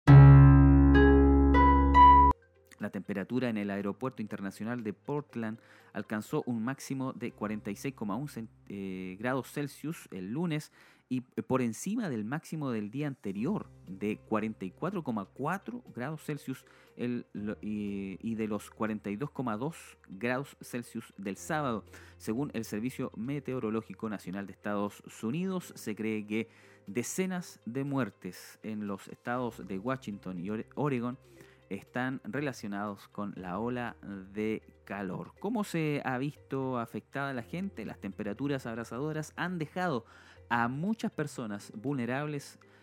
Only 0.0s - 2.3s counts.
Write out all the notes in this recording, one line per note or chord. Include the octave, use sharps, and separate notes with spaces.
C#2
G#4
B4
B5